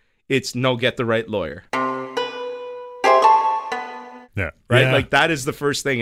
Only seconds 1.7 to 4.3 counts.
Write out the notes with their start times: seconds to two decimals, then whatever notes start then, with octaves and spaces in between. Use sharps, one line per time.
1.73 C3
2.17 B4
3.04 G4 G#4 C5 E5
3.22 A5 C#6
3.72 B3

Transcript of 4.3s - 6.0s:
Yeah. right? Yeah. like that is the first thing.